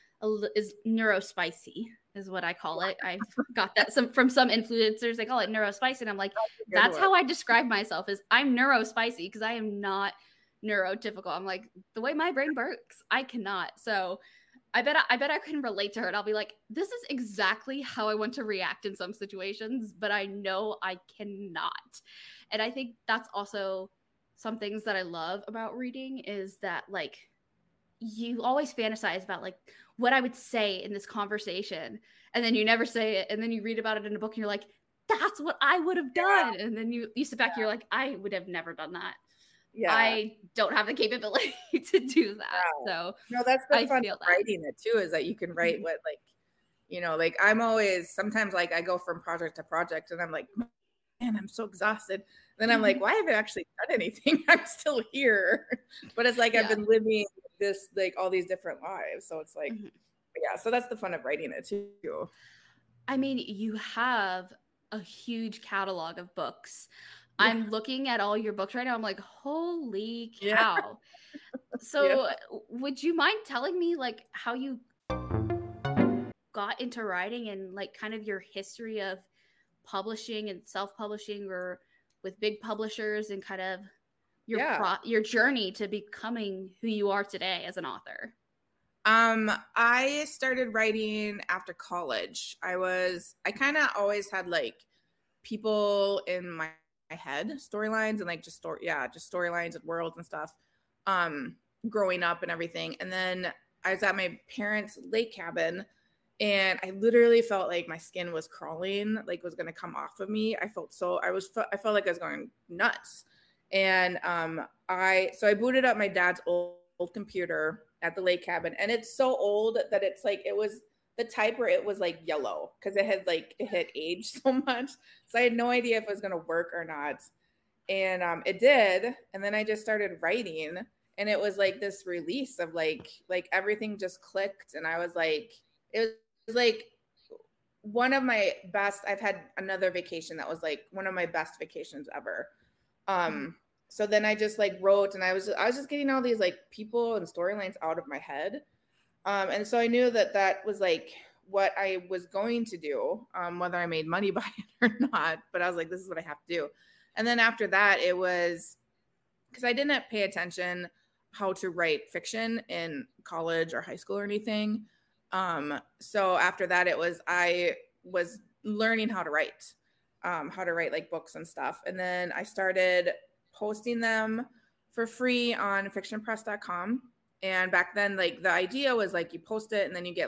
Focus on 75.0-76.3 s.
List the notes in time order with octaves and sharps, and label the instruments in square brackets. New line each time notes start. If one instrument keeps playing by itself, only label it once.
[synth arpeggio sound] B1 C5 D6
F2 A2
F4
C#3 F#5
A2 F#3 G3 B3 D4 F4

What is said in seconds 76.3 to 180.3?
got into writing and like kind of your history of publishing and self-publishing or with big publishers and kind of your yeah. pro- your journey to becoming who you are today as an author? Um, I started writing after college. I was I kind of always had like people in my, my head, storylines and like just story yeah, just storylines and worlds and stuff. Um, growing up and everything. And then I was at my parents' lake cabin and I literally felt like my skin was crawling, like was gonna come off of me. I felt so I was I felt like I was going nuts, and um, I so I booted up my dad's old, old computer at the lake cabin, and it's so old that it's like it was the type where it was like yellow because it had like it had aged so much. So I had no idea if it was gonna work or not, and um, it did. And then I just started writing, and it was like this release of like like everything just clicked, and I was like it was like one of my best i've had another vacation that was like one of my best vacations ever um so then i just like wrote and i was i was just getting all these like people and storylines out of my head. Um and so i knew that that was like what i was going to do um whether i made money by it or not but i was like this is what i have to do. And then after that it was because i didn't pay attention how to write fiction in college or high school or anything. Um, so after that, it was I was learning how to write, um, how to write like books and stuff, and then I started posting them for free on fictionpress.com. And back then, like the idea was like you post it and then you get